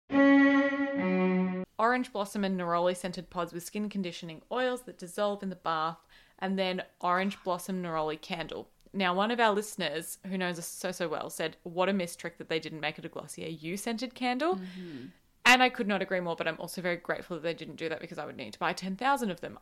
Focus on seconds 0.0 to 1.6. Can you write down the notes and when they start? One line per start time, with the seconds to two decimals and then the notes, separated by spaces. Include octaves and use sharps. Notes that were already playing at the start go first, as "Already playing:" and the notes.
0.11 C#4
0.97 F#3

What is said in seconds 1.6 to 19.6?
Orange blossom and neroli scented pods with skin conditioning oils that dissolve in the bath, and then orange blossom neroli candle. Now, one of our listeners who knows us so so well said, "What a mistrick that they didn't make it a Glossier You scented candle." Mm-hmm. And I could not agree more, but I'm also very grateful that they didn't do that because I would need to buy 10,000 of them.